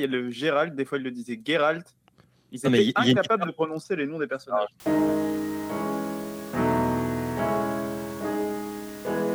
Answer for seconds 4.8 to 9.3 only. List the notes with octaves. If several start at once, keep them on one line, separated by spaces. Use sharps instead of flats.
F#2 D#3 G#3 D#4
E3 G#3 C#4
E2 B2 F#3 A3 D#4
C#3 G#3 C#4 E4
G#3 D#4 G#4
E3 G#3 B3